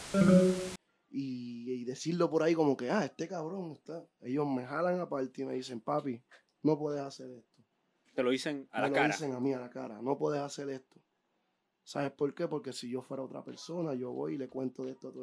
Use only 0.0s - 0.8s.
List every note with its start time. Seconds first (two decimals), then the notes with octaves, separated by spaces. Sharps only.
0.14 G3
0.21 F3
0.28 F#3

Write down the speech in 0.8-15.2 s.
y, y decirlo por ahí como que, ah, este cabrón está, ellos me jalan aparte y me dicen, papi, no puedes hacer esto. Te lo dicen a me la lo cara. dicen a mí a la cara, no puedes hacer esto. ¿Sabes por qué? Porque si yo fuera otra persona, yo voy y le cuento de esto a todo